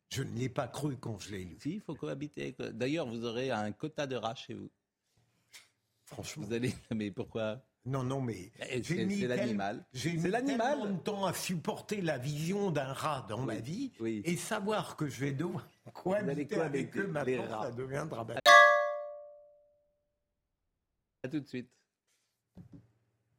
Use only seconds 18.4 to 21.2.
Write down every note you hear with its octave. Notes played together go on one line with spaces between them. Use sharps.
D5 F5 C#6 D6 G#6 B6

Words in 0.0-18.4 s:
Je ne l'ai pas cru quand je l'ai lu. Si, il faut cohabiter. D'ailleurs, vous aurez un quota de rats chez vous. Franchement. Vous allez. Mais pourquoi non, non, mais eh, c'est l'animal. J'ai mis tellement de temps à supporter la vision d'un rat dans ma vie et savoir que je vais devoir cohabiter avec eux, maintenant, ça devient dramatique.